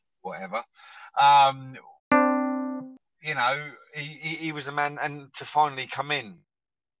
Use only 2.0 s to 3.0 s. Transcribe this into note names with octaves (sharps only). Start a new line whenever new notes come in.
C4 D4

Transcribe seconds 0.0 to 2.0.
whatever. Um,